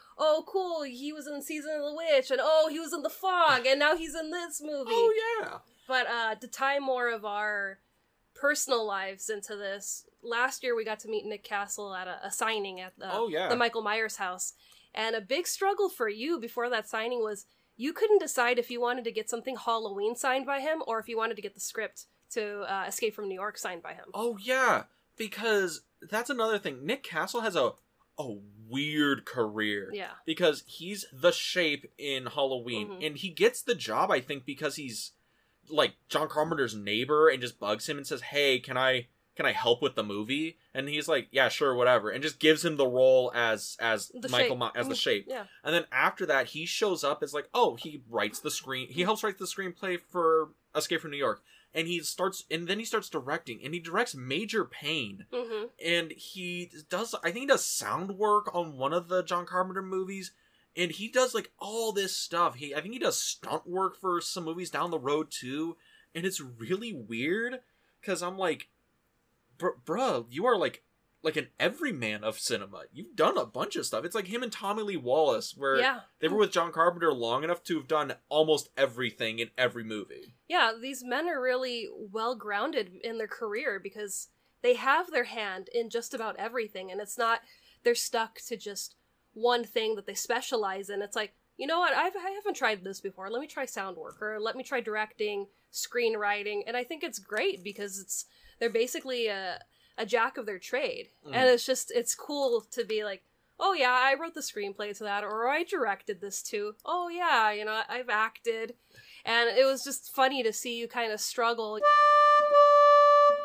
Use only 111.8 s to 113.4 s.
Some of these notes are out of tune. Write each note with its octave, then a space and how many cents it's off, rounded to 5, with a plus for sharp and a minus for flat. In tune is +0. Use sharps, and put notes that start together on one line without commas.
D5 +10
D5 -15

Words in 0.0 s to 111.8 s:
oh cool he was in season of the witch and oh he was in the fog and now he's in this movie Oh, yeah. but uh to tie more of our personal lives into this last year we got to meet nick castle at a, a signing at the, Oh, yeah. the michael myers house and a big struggle for you before that signing was you couldn't decide if you wanted to get something halloween signed by him or if you wanted to get the script to uh, escape from new york signed by him Oh yeah, because that's another thing. Nick Castle has a a weird career. yeah Because he's the shape in Halloween Mhm. and he gets the job I think because he's like John Carpenter's neighbor and just bugs him and says, "Hey, can I can I help with the movie?" And he's like, "Yeah, sure, whatever." And just gives him the role as as the Michael shape. As the Mhm. shape. yeah And then after that, he shows up as like, oh, he writes the screen. He helps write the screenplay for Escape from New York, and he starts, and then he starts directing, and he directs Major Payne, hmm and he does, I think he does sound work on one of the John Carpenter movies, and he does like all this stuff. He, I think he does stunt work for some movies down the road too, and it's really weird because I'm like, br- bruh, you are like. Like an everyman of cinema. You've done a bunch of stuff. It's like him and Tommy Lee Wallace, where yeah they were with John Carpenter long enough to have done almost everything in every movie. yeah, these men are really well grounded in their career because they have their hand in just about everything, and it's not they're stuck to just one thing that they specialize in. It's like, you know what, I've, I haven't tried this before. Let me try sound work, or let me try directing, screenwriting, and I think it's great because it's they're basically a a jack of their trade, Mhm. and it's just it's cool to be like. Oh yeah, I wrote the screenplay to that, or I directed this too. Oh yeah, you know I've acted, and it was just funny to see you kind of struggle.